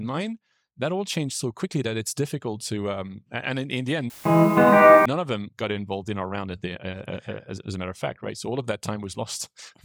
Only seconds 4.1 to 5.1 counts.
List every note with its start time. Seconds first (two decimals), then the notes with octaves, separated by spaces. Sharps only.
4.25 E3 G#3
4.57 G#3 B3
4.72 D#4 G4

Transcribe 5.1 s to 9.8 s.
none of them got involved in our round at the uh, uh, as, as, a matter of fact right? So all of that time was lost.